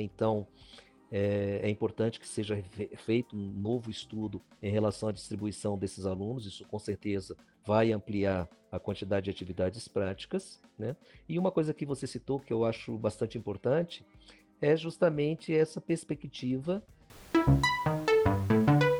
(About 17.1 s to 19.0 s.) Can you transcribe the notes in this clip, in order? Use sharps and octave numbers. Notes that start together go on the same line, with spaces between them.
E4
C#2
B5
D#3
A4
G2
A2
D3
B4